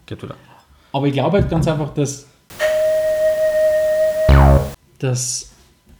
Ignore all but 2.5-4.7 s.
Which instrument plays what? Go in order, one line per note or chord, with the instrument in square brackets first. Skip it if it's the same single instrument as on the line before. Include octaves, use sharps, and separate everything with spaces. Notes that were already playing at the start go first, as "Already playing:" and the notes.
[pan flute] D#5
[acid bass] C#2